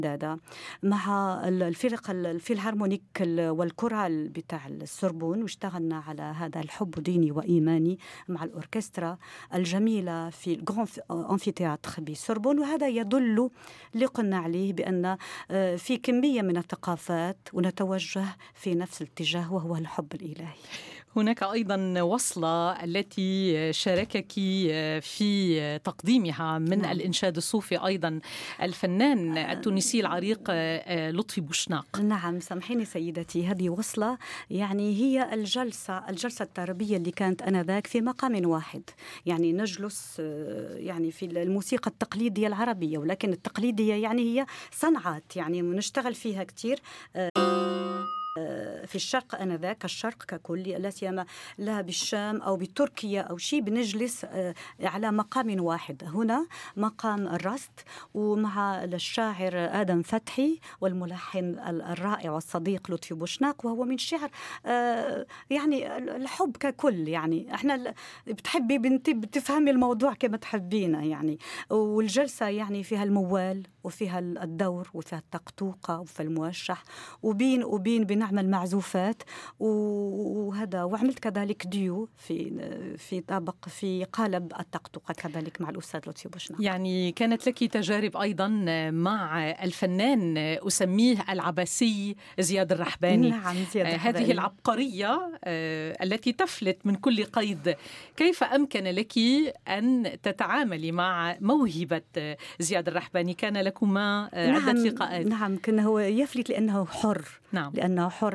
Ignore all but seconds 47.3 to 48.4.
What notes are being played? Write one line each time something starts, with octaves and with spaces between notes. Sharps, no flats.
G3 F4 F#4 C5 D#6